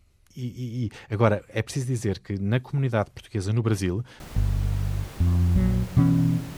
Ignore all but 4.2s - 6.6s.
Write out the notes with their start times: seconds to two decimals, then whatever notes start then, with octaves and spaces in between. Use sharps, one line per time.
4.36 G1
5.20 F2
5.55 A#1 F#3
5.97 B2 E3 C#4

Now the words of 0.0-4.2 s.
e, e, agora, é preciso dizer que na comunidade portuguesa no Brasil